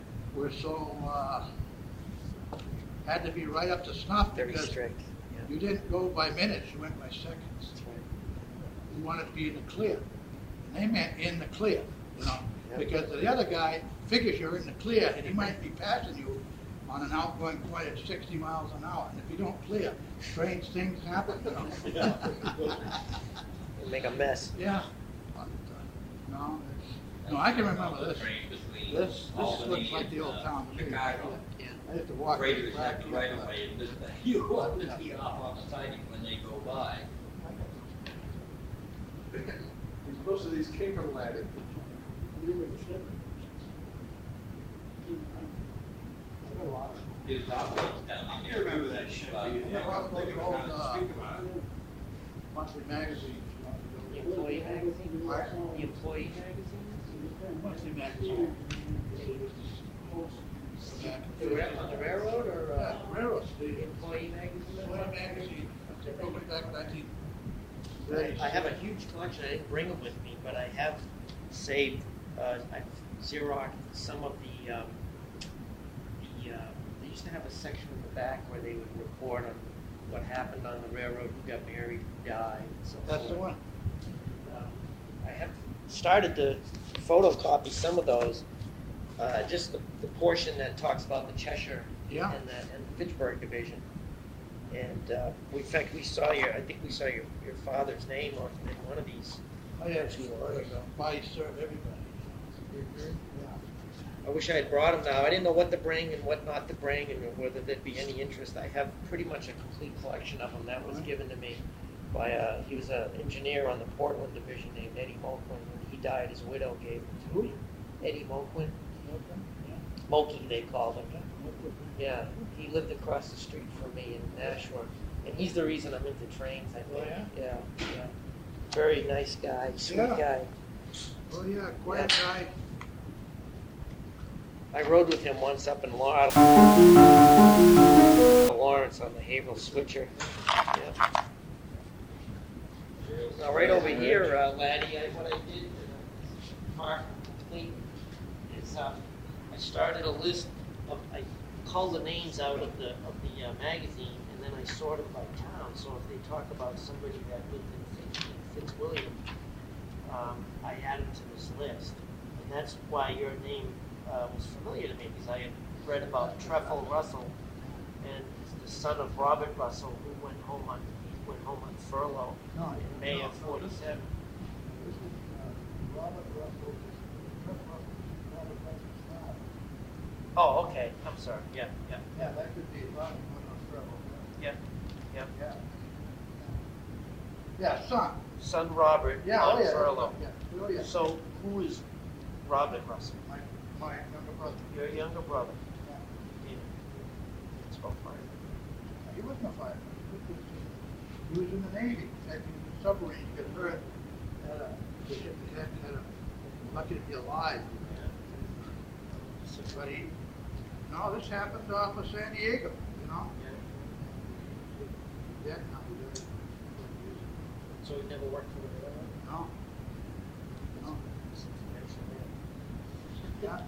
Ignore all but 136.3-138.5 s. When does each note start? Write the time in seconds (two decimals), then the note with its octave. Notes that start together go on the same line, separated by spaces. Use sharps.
136.36 D3
136.56 G#3
136.76 F3
136.96 D3
137.17 D3
137.37 G#3
137.57 F3
137.76 D3
137.97 D#4
138.17 B3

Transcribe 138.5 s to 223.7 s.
of Lawrence on the Haverhill Switcher. Yeah. Now, right over here, uh, laddie, I, what I did, uh, mark complete, is uh, I started a list of, I culled the names out of the of the uh, magazine, and then I sorted by town. So if they talk about somebody that lived in, Fitz, Fitzwilliam, um, I added to this list, and that's why your name uh, was familiar to me because I had read about Treffel Russell, and the son of Robert Russell, who went home on went home on furlough in May of no, '47. This is uh, Robert Russell, Trip Russell, Robert Russell's father. Oh, okay. I'm sorry. Yeah, yeah, Yeah, that could be Robert Russell. yeah, yeah. Yeah. Yeah, son. Son Robert Yeah, oh, on yeah. furlough. Yeah, oh, yeah. So who is Robert Russell? My, my younger brother. Your younger brother. Yeah. He, he spoke fire. He wasn't a fireman. He was- in the Navy. In fact, he was a submarine. He got hurt. Had a, he had, uh, had, had a, lucky to be alive. Yeah. But he, no, this happened off of San Diego, you know? Yeah, no, he didn't. So he never worked for the railroad. No. No. Yeah,